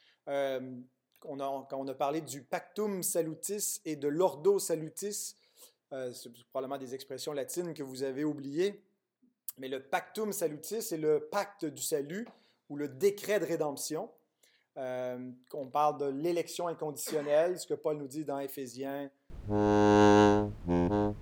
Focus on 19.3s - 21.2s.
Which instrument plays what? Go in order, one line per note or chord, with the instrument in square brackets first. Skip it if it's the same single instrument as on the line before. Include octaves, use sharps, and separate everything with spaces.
[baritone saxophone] G#2
F2
G#2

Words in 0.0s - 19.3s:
Euh, a, quand on a parlé du pactum salutis et de l'ordo salutis, euh, c'est probablement des expressions latines que vous avez oubliées, mais le pactum salutis, c'est le pacte du salut ou le décret de rédemption. Euh, on parle de l'élection inconditionnelle, ce que Paul nous dit dans Éphésiens